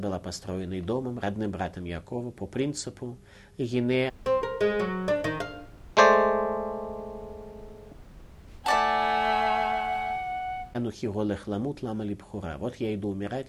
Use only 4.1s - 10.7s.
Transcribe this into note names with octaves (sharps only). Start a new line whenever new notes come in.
C4
A#4
G#3
F#3
D4
D#3
F5
G#3 A3 C5 D5
A3 E4 D5 F#5 G#5 A5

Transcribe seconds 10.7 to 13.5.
анухи голех ламут лама липхура». Вот я иду умирать,